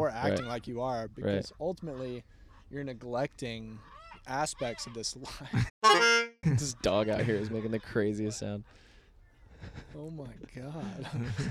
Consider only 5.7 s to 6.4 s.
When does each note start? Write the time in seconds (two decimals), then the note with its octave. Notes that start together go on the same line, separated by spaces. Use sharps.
5.84 A3
5.89 G#4
5.94 F3
5.99 A#3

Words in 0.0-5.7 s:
or acting like you are because Right. ultimately you're neglecting aspects of this life.